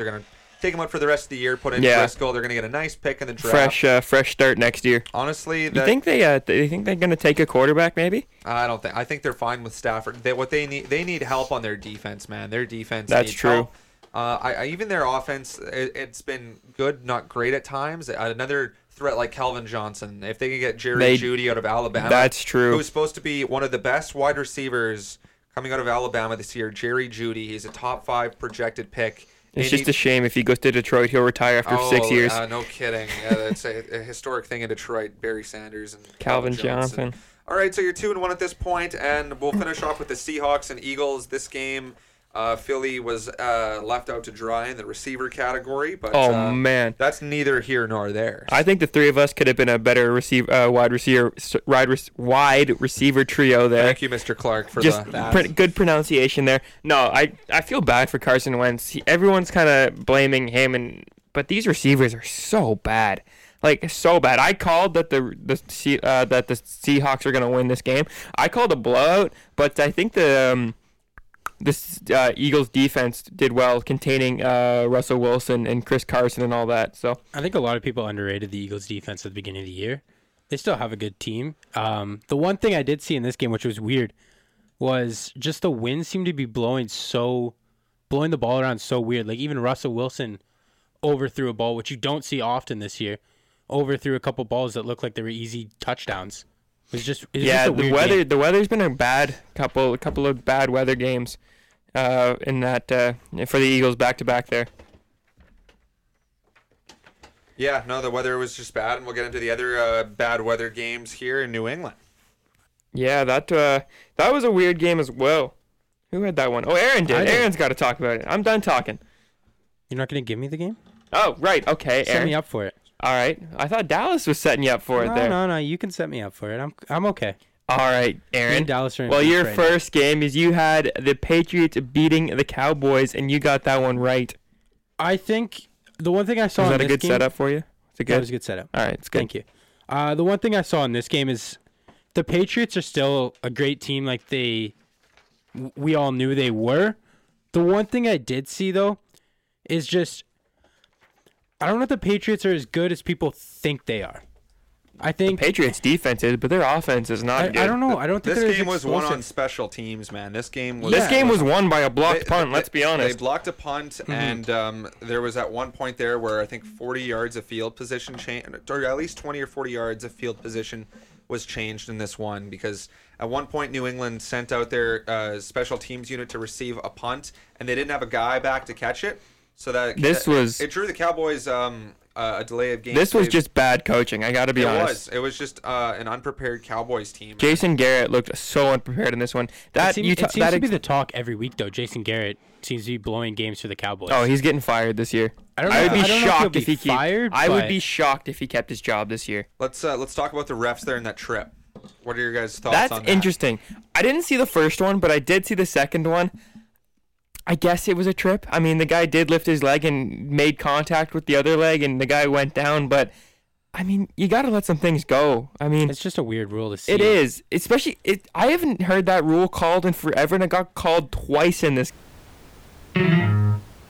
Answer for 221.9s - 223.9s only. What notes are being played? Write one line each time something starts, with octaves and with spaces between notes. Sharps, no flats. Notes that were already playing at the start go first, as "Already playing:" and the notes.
F#3
E3
F3
G#2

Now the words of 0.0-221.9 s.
They're gonna take him out for the rest of the year. Put in Yeah. Driskel. They're gonna get a nice pick in the draft. Fresh, uh, fresh start next year. Honestly, You think they uh, they think they're gonna take a quarterback maybe? I don't think. I think they're fine with Stafford. They, what they need, they need help on their defense, man. Their defense. That's needs true. help. Uh, I, I even their offense, it, it's been good, not great at times. Another threat like Calvin Johnson, if they can get Jerry They- Judy out of Alabama, That's true. Who's supposed to be one of the best wide receivers coming out of Alabama this year? Jerry Jeudy. He's a top five projected pick. It's just a shame if he goes to Detroit, he'll retire after six Oh, years. Uh, no kidding. Uh, it's a, a historic thing in Detroit. Barry Sanders and Calvin Johnson. All right, so you're two and one at this point, and we'll finish off with the Seahawks and Eagles. This game, uh, Philly was uh, left out to dry in the receiver category, but oh uh, man, that's neither here nor there. I think the three of us could have been a better receive, uh, wide receiver, wide, wide receiver trio there. Thank you, Mr. Clark, for Just the that. pr- good pronunciation there. No, I I feel bad for Carson Wentz. He, everyone's kind of blaming him, and but these receivers are so bad, like so bad. I called that the the uh, that the Seahawks are gonna win this game. I called a blowout, but I think the um, this uh, Eagles defense did well containing uh, Russell Wilson and Chris Carson and all that. So I think a lot of people underrated the Eagles' defense at the beginning of the year. They still have a good team. Um, the one thing I did see in this game, which was weird, was just the wind seemed to be blowing so, blowing the ball around so weird. Like even Russell Wilson overthrew a ball, which you don't see often this year. Overthrew a couple balls that looked like they were easy touchdowns. It was just it was yeah, just a the weird weather game. the weather's been a bad couple a couple of bad weather games. uh, in that uh, for the Eagles back to back there. Yeah, no, the weather was just bad, and we'll get into the other uh, bad weather games here in New England. Yeah, that uh, that was a weird game as well. Who had that one? Oh, Aaron did. did. Aaron's got to talk about it. I'm done talking. You're not going to give me the game? Oh, right. Okay, Set Aaron. me up for it. All right. I thought Dallas was setting you up for it no, there. no, no. No. You can set me up for it. I'm I'm okay. All right, Aaron. Dallas Well, your right now. first game is you had the Patriots beating the Cowboys, and you got that one right. I think the one thing I saw in that a this good game, setup for you? It's a good. That was a good setup. All right, it's good. Thank you. Uh, the one thing I saw in this game is the Patriots are still a great team, like they we all knew they were. The one thing I did see though is just I don't know if the Patriots are as good as people think they are. I think Patriots defense is, but their offense is not I, good. I don't know. I don't think This game was won on special teams, man. This game was. This Yeah. game was won by a blocked They- punt. they- let's be honest. They blocked a punt, and um, there was at one point there where I think 40 yards of field position change, or at least 20 or 40 yards of field position was changed in this one because at one point New England sent out their uh, special teams unit to receive a punt, and they didn't have a guy back to catch it. So that This that- was- it drew the Cowboys um, uh, a delay of game. this was just bad coaching. I got to be it honest. It was it was just uh, an unprepared Cowboys team. Jason Garrett looked so unprepared in this one. That it, seem- you it seems that to be the talk every week though. Jason Garrett seems to be blowing games for the Cowboys. Oh, he's getting fired this year. I don't Know, I would be I don't know if shocked he'll if be he keep, fired, I would be shocked if he kept his job this year. Let's uh, let's talk about the refs there in that trip. What are your guys' thoughts That's on that? interesting. I didn't see the first one, but I did see the second one. I guess it was a trip. I mean, the guy did lift his leg and made contact with the other leg, and the guy went down. But I mean, you got to let some things go. I mean, it's just a weird rule to see. it is, especially it. I haven't heard that rule called in forever, and it got called twice in this